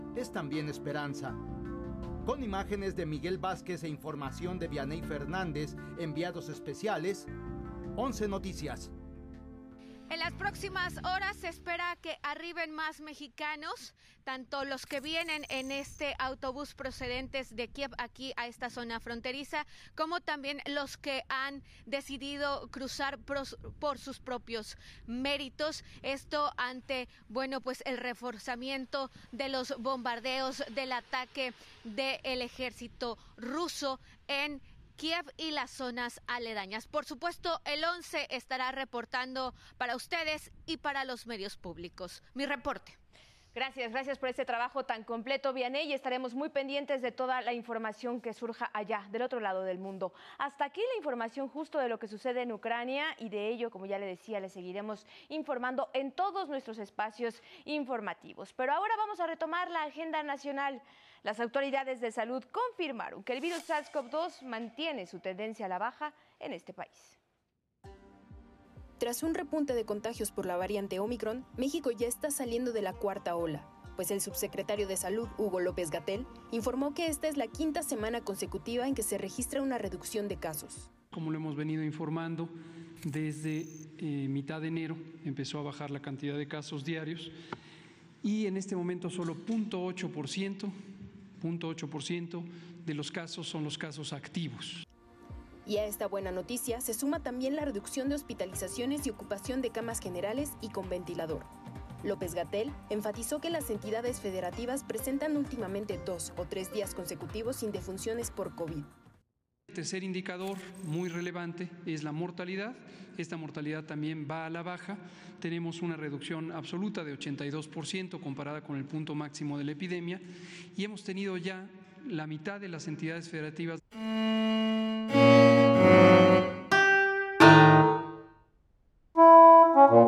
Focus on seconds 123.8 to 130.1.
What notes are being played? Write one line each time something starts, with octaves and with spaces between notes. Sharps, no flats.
A3
A#2 C#4
F2 G#2 F#3
G4
A2 D#3 D#4 E4
E4
C#4
A#2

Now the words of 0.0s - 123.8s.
es también esperanza. Con imágenes de Miguel Vázquez e información de Vianey Fernández, enviados especiales, 11 Noticias. En las próximas horas se espera que arriben más mexicanos, tanto los que vienen en este autobús procedentes de Kiev aquí a esta zona fronteriza, como también los que han decidido cruzar por, sus propios méritos. Esto ante, bueno, pues el reforzamiento de los bombardeos del ataque del ejército ruso en Kiev y las zonas aledañas. Por supuesto, el 11 estará reportando para ustedes y para los medios públicos. Mi reporte. Gracias, gracias por este trabajo tan completo, Vianey, y estaremos muy pendientes de toda la información que surja allá, del otro lado del mundo. Hasta aquí la información justo de lo que sucede en Ucrania y de ello, como ya le decía, le seguiremos informando en todos nuestros espacios informativos. Pero ahora vamos a retomar la agenda nacional. Las autoridades de salud confirmaron que el virus SARS-CoV-2 mantiene su tendencia a la baja en este país. Tras un repunte de contagios por la variante Omicron, México ya está saliendo de la cuarta ola, pues el subsecretario de Salud, Hugo López Gatel, informó que esta es la quinta semana consecutiva en que se registra una reducción de casos. Como lo hemos venido informando, desde eh, mitad de enero empezó a bajar la cantidad de casos diarios y en este momento solo 0.8%, 0.8% de los casos son los casos activos. Y a esta buena noticia se suma también la reducción de hospitalizaciones y ocupación de camas generales y con ventilador. López Gatel enfatizó que las entidades federativas presentan últimamente dos o tres días consecutivos sin defunciones por COVID. El tercer indicador muy relevante es la mortalidad. Esta mortalidad también va a la baja. Tenemos una reducción absoluta de 82% comparada con el punto máximo de la epidemia y hemos tenido ya la mitad de las entidades federativas